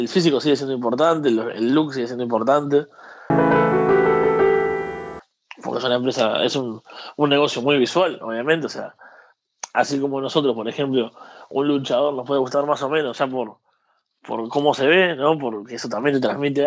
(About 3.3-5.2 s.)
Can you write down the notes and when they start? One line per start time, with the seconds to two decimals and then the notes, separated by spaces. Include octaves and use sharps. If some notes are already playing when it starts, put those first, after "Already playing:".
Already playing: C#3 E3 A3 E4
3.38 B4
3.51 B4
3.55 A4
3.71 F#4
3.89 G4
4.06 A4
4.23 A4
4.39 G4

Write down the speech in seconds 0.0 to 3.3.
el físico sigue siendo importante, el look sigue siendo importante,